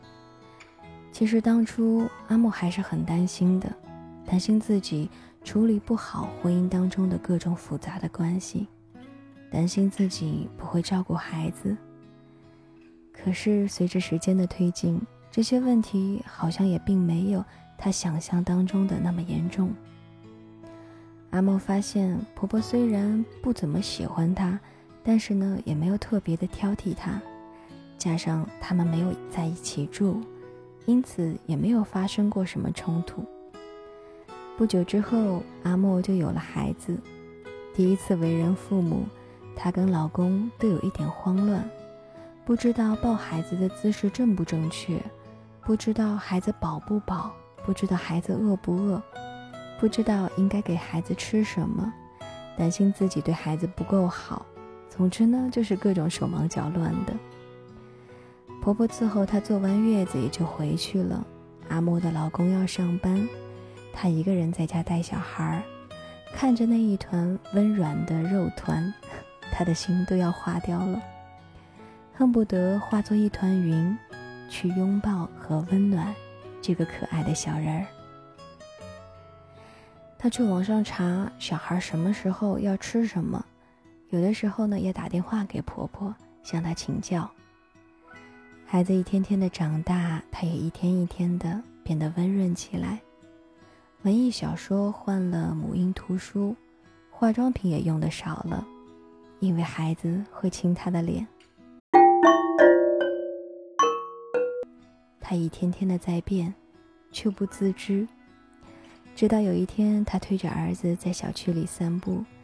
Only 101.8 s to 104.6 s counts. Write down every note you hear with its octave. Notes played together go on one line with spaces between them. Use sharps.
F4 G#4 G5
E4 E5 C#6
F4 C5 D5 D#5
C#5
A#4 C#6
B4